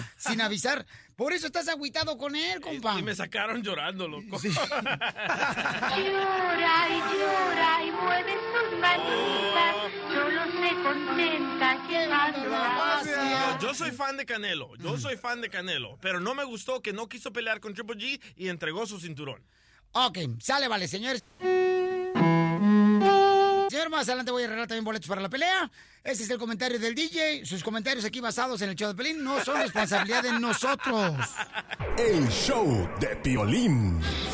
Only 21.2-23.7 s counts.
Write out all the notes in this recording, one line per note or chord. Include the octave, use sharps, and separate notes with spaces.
F#4
E3
G#3
G4